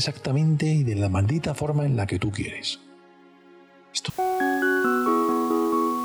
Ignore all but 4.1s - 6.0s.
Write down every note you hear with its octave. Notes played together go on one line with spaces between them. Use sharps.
F#4 F#5
C#4 G#6
F#4 F#6
B3 E6
E4 G#4 C#6
B3
E4 G#4
B3 C#6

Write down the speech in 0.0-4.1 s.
exactamente y de la maldita forma en la que tú quieres. Esto